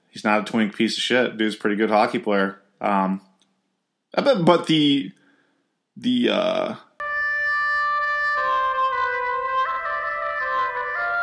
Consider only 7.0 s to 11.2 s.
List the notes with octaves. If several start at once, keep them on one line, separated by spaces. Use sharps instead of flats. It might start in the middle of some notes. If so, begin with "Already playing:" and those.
Already playing: D5
D5
C5
C5
B4
B4
C5
C5
E5
D5
E5
D5
C5
B4
D5
F5